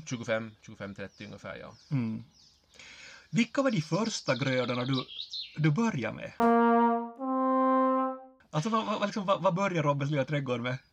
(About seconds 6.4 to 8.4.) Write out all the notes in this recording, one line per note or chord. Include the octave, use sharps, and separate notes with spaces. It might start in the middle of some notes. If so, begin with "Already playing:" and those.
Already playing: A#3
C4